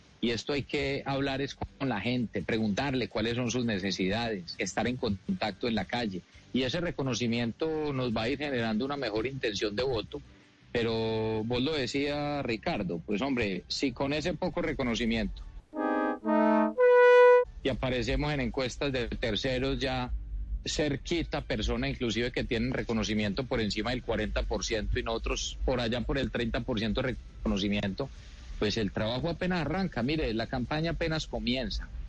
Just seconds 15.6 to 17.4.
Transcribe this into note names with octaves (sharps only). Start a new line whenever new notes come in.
B3 C4 D4 D#4 G4 G#4
A3 D#4
B4